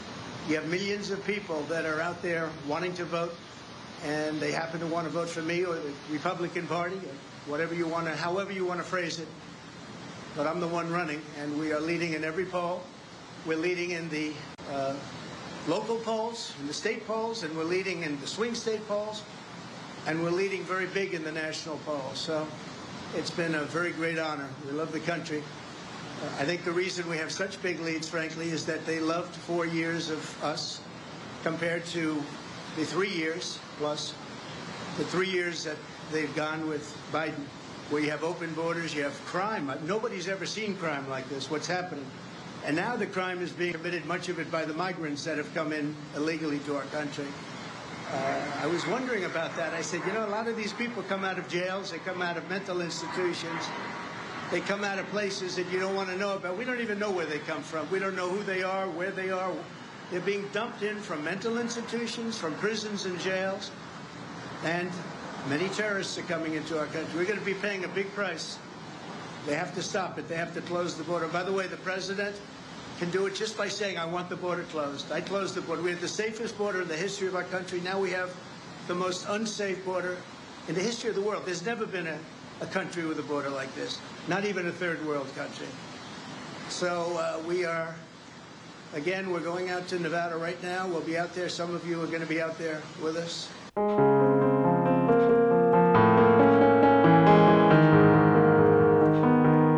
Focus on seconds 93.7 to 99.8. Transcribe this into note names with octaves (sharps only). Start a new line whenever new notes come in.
G#3
C#3
C4
C4
F3
C4
A#3
A#3
F3
F3
A2
A#3
C#4
C#4
C#4
E3
G#3
E3
D#3
G#2
G#2
A#3
G#2
G#2
D#3
B3
D#3